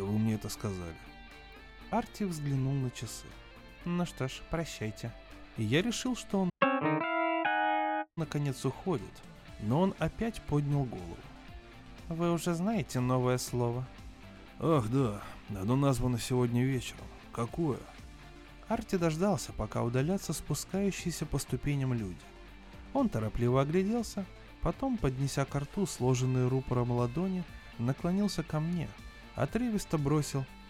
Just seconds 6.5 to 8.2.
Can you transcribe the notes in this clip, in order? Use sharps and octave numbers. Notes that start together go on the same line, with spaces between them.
C4 C#4 C#5
D3 D#3 D#4
E4 F5
D#4 F#5 G#5